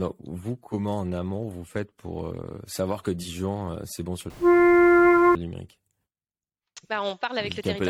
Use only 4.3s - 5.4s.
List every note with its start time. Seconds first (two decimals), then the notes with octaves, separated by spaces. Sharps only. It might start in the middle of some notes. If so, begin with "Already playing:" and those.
4.41 F4